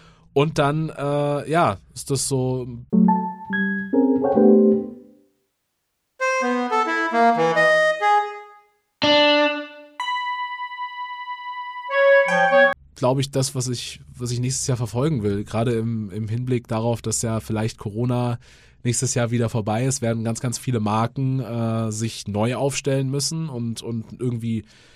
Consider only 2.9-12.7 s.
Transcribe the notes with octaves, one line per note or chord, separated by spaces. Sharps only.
F#3 A3
A5
G3 G#6
C4 C#4 G#4 A#4
G#4 A4 C5 C#5 F#5 G5
A3 B3 D4 G4 B4 C5
C5
B3
A4
E4
A#3
E3
D#5
G#4
D4
B5
C#5
F3 C#5 G5
B3 C#5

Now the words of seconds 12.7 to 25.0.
glaube ich, das, was ich, was ich nächstes Jahr verfolgen will. Gerade im, im Hinblick darauf, dass ja vielleicht Corona nächstes Jahr wieder vorbei ist, werden ganz, ganz viele Marken äh, sich neu aufstellen müssen und, und irgendwie